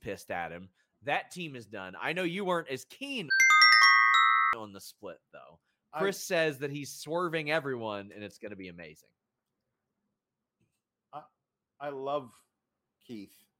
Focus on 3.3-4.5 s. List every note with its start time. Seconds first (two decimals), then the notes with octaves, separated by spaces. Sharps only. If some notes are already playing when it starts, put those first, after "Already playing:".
Already playing: G6
3.40 C7
3.50 D#6
3.62 B6
3.72 A#6
3.82 C#6 B6
4.14 E6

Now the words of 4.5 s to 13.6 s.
on the split though. I- Chris says that he's swerving everyone and it's going to be amazing. I, I love Keith